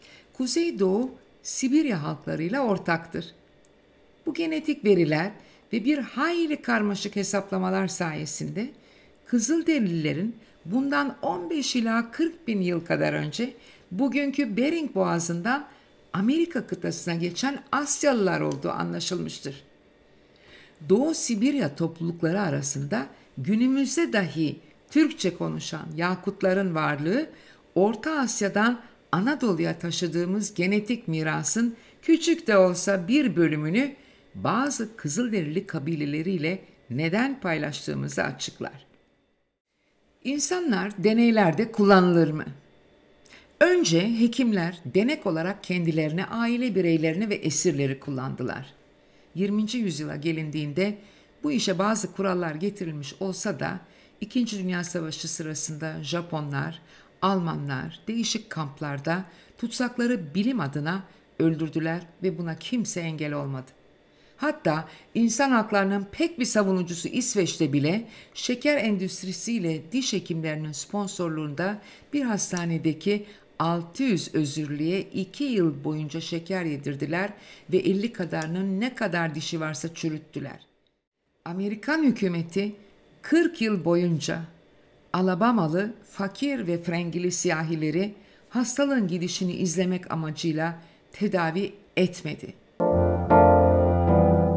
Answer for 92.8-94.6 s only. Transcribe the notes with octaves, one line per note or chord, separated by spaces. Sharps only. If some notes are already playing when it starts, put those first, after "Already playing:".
Already playing: F3 A3 D4 F4 A#4
F2
F2 F3 A3 D4 F4 A#4
E3 G3 B3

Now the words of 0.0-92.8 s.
Kuzeydoğu Sibirya halklarıyla ortaktır. Bu genetik veriler ve bir hayli karmaşık hesaplamalar sayesinde Kızılderililerin bundan 15 ila 40 bin yıl kadar önce bugünkü Bering Boğazı'ndan Amerika kıtasına geçen Asyalılar olduğu anlaşılmıştır. Doğu Sibirya toplulukları arasında günümüzde dahi Türkçe konuşan Yakutların varlığı Orta Asya'dan Anadolu'ya taşıdığımız genetik mirasın küçük de olsa bir bölümünü bazı Kızılderili kabileleriyle neden paylaştığımızı açıklar. İnsanlar deneylerde kullanılır mı? Önce hekimler denek olarak kendilerine, aile bireylerini ve esirleri kullandılar. 20. yüzyıla gelindiğinde bu işe bazı kurallar getirilmiş olsa da İkinci Dünya Savaşı sırasında Japonlar, Almanlar değişik kamplarda tutsakları bilim adına öldürdüler ve buna kimse engel olmadı. Hatta insan haklarının pek bir savunucusu İsveç'te bile şeker endüstrisiyle diş hekimlerinin sponsorluğunda bir hastanedeki 600 özürlüye 2 yıl boyunca şeker yedirdiler ve 50 kadarının ne kadar dişi varsa çürüttüler. Amerikan hükümeti 40 yıl boyunca Alabamalı fakir ve frengili siyahileri hastalığın gidişini izlemek amacıyla tedavi etmedi.